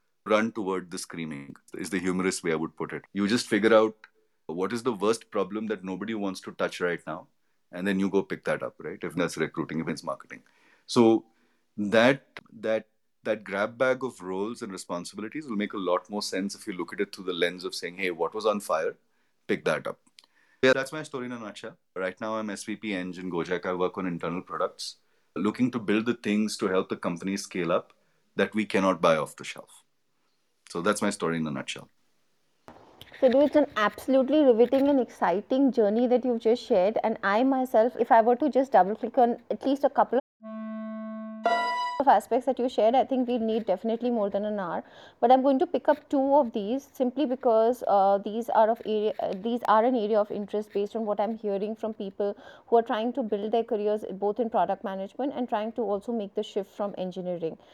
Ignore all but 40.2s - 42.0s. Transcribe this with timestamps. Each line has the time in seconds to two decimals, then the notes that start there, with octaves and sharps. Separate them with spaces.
40.42 A3
41.46 F5 B5